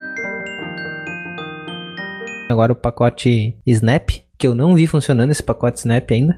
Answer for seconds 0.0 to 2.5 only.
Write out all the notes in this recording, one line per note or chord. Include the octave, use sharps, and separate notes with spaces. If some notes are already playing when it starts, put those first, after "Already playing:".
Already playing: G3 C4 D#4 G6
A#3 C7
G3
A#3
G3
F7
D#3
F3
G6
D#3
F3 D#7
F3
D#3 D#6
F3 G7
G3 A#6
A#3
D#7